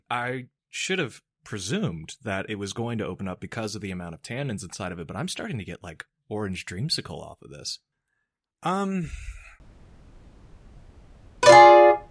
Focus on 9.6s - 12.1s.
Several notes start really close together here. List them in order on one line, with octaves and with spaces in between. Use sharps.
B4 D5 F4 G#4